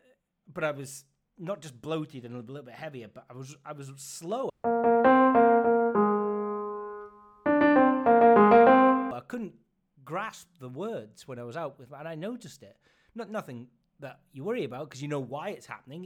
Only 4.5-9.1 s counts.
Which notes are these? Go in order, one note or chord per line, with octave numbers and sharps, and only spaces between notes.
A#3
A#3
C4
A#3
A#3
G#3
D4
D4
C4
A#3
A#3
G#3
A#3
C4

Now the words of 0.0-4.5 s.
but I was not just bloated and a little bit heavier, but I was I was slow.